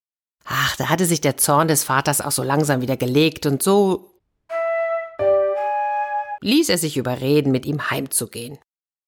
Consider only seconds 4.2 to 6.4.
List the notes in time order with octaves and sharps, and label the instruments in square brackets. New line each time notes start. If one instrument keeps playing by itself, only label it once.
[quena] E5
[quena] G4 [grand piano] D5
[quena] G#5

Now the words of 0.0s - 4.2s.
Ach, da hatte sich der Zorn des Vaters auch so langsam wieder gelegt, und so